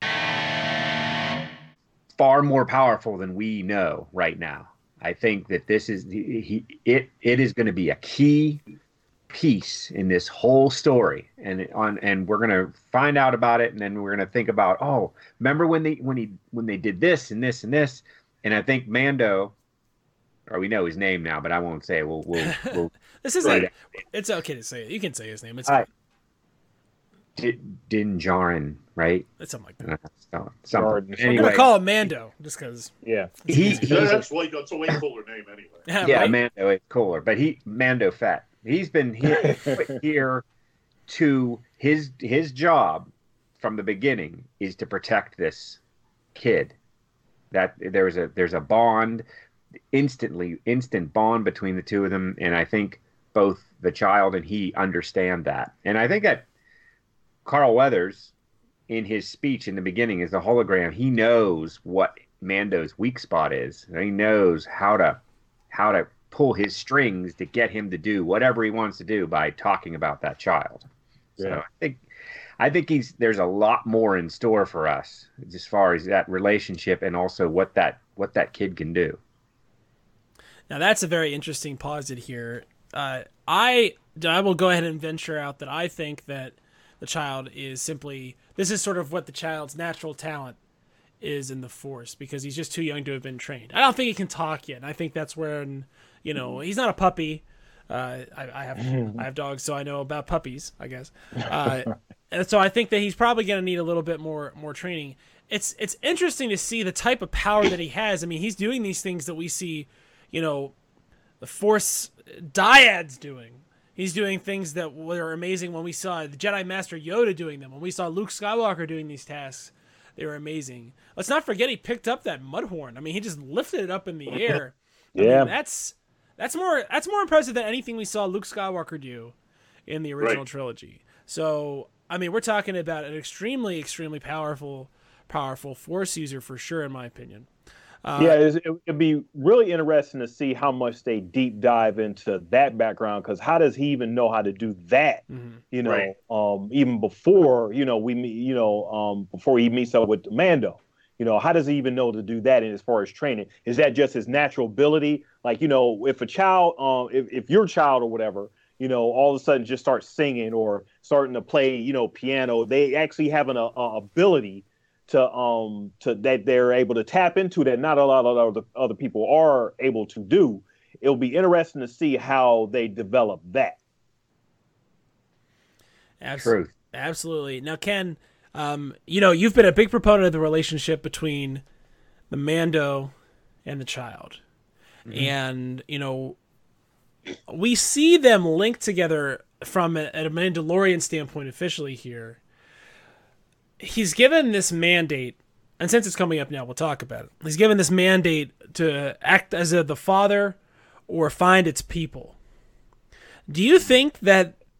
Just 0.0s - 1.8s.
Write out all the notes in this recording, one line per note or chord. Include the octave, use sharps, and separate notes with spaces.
D#2 A3